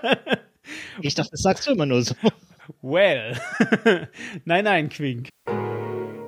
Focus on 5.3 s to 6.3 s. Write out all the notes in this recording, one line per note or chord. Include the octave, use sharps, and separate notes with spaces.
A2 D3 G#3 B3 F#4 A#4